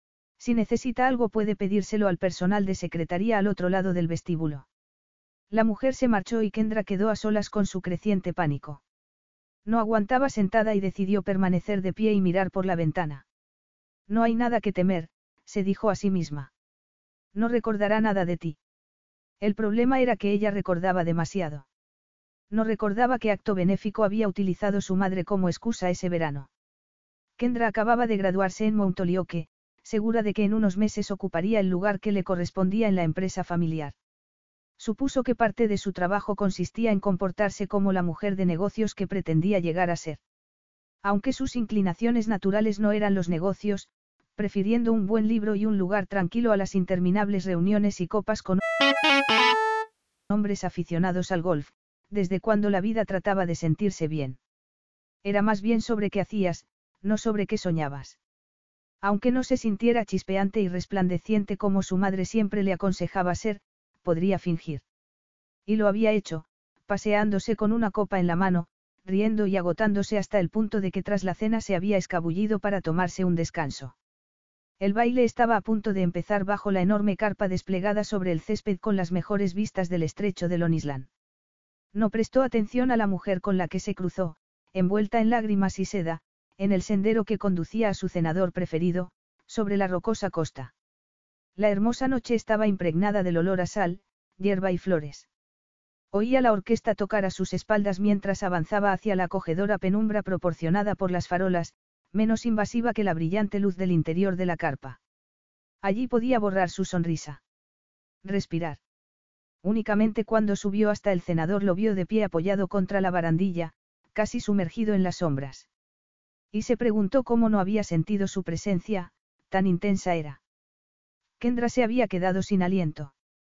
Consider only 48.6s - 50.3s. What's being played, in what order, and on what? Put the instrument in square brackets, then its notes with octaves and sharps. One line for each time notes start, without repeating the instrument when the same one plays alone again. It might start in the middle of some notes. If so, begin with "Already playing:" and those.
Already playing: [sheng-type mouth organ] E5
[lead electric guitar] C#4
[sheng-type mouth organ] G#5
[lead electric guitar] D#4
C#4
A3
[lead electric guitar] B3 [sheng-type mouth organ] A4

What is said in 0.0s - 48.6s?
Si necesita algo puede pedírselo al personal de secretaría al otro lado del vestíbulo. La mujer se marchó y Kendra quedó a solas con su creciente pánico. No aguantaba sentada y decidió permanecer de pie y mirar por la ventana. No hay nada que temer, se dijo a sí misma. No recordará nada de ti. El problema era que ella recordaba demasiado. No recordaba qué acto benéfico había utilizado su madre como excusa ese verano. Kendra acababa de graduarse en Montolioque, segura de que en unos meses ocuparía el lugar que le correspondía en la empresa familiar. Supuso que parte de su trabajo consistía en comportarse como la mujer de negocios que pretendía llegar a ser. Aunque sus inclinaciones naturales no eran los negocios, prefiriendo un buen libro y un lugar tranquilo a las interminables reuniones y copas con